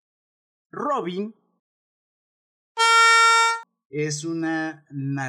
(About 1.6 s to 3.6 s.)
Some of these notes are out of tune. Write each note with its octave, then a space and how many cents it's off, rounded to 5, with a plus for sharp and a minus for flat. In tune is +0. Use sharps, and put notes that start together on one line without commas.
A#4 -30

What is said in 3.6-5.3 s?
es una